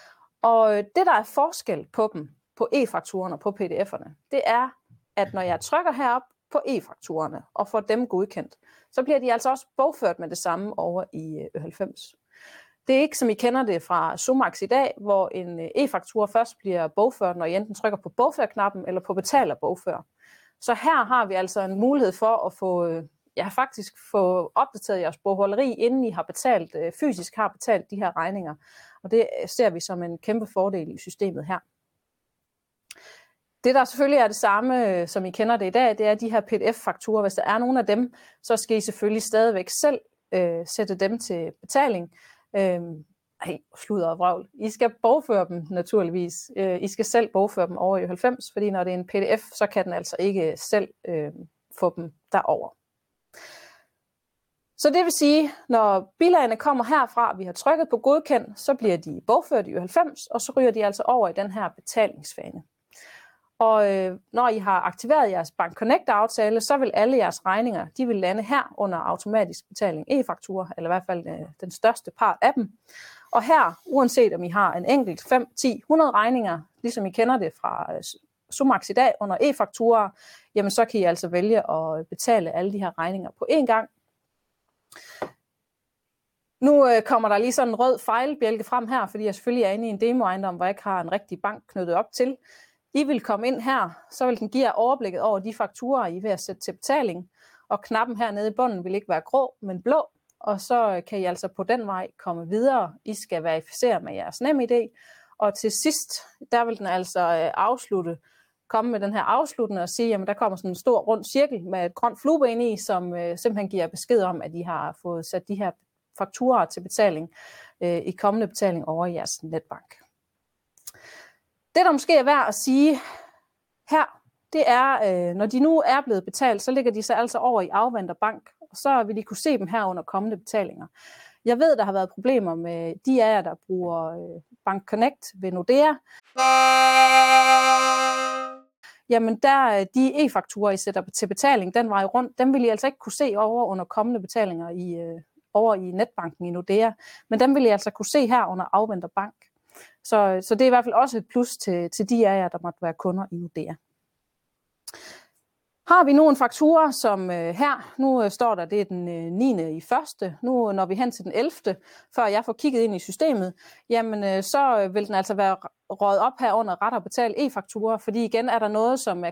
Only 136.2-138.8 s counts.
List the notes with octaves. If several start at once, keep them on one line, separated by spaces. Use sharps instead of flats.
C4 D#5 G5